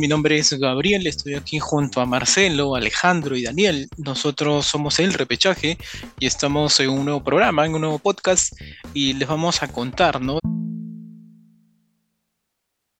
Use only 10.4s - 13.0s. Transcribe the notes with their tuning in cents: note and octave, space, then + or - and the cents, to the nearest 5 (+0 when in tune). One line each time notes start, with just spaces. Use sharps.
E3 +15 A3 +0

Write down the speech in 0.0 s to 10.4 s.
Mi nombre es Gabriel, estoy aquí junto a Marcelo, Alejandro y Daniel. Nosotros somos El Repechaje y estamos en un nuevo programa, en un nuevo podcast y les vamos a contar, ¿no?